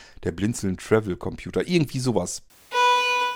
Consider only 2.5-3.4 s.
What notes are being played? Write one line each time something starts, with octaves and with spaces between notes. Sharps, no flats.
B4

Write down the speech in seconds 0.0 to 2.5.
der Blinzeln Travel Computer. Irgendwie sowas.